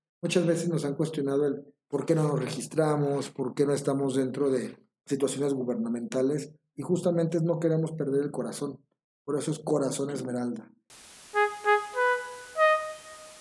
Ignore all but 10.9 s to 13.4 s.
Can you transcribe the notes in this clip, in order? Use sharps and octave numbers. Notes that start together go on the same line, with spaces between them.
G#4
G#4
B4
D#5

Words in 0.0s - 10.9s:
Muchas veces nos han cuestionado el por qué no nos registramos, por qué no estamos dentro de situaciones gubernamentales y justamente no queremos perder el corazón. Por eso es corazón esmeralda